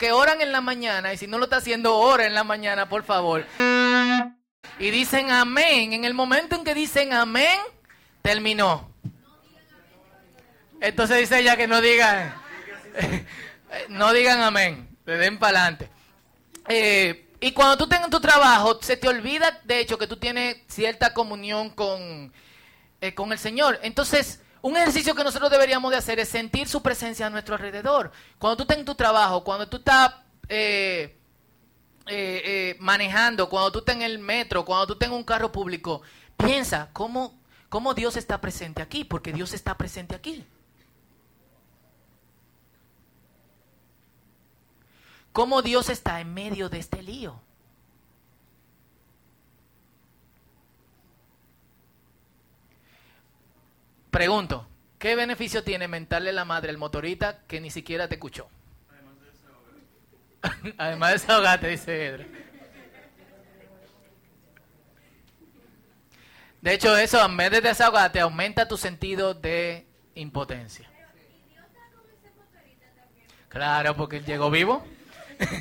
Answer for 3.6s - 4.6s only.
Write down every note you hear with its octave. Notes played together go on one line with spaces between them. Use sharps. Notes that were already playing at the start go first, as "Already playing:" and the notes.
Already playing: B3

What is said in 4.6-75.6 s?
y dicen amén, en el momento en que dicen amén, terminó. Entonces dice ella que no digan, no digan amén, le den para adelante. Eh, y cuando tú tengas tu trabajo, se te olvida, de hecho, que tú tienes cierta comunión con, eh, con el Señor. Entonces, un ejercicio que nosotros deberíamos de hacer es sentir su presencia a nuestro alrededor. Cuando tú estás en tu trabajo, cuando tú estás eh, eh, eh, manejando, cuando tú estás en el metro, cuando tú estás en un carro público, piensa cómo, cómo Dios está presente aquí, porque Dios está presente aquí. Cómo Dios está en medio de este lío. Pregunto, ¿qué beneficio tiene mentarle la madre al motorista que ni siquiera te escuchó? Además de desahogarte, dice Edra. De hecho, eso en vez de desahogarte aumenta tu sentido de impotencia. Claro, porque él llegó vivo.